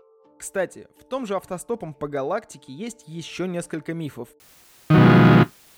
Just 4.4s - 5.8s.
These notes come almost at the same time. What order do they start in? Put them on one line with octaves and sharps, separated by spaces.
D#3 F#3 B2 G#3 F3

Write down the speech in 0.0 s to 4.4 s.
Кстати, в том же автостопом по галактике есть еще несколько мифов.